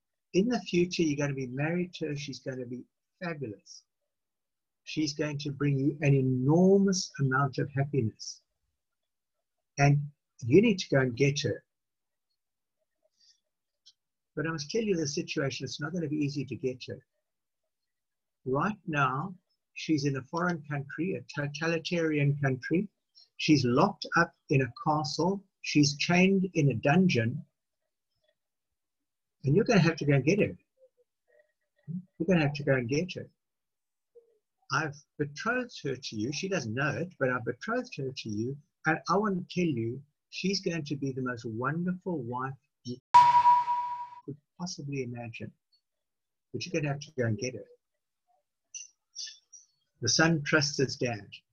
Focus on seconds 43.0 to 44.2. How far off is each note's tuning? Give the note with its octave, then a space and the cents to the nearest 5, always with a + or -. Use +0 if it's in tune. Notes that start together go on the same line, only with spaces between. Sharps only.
B5 -30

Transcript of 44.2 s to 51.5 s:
could possibly imagine. But going to have to go and get it. The son trusts his dad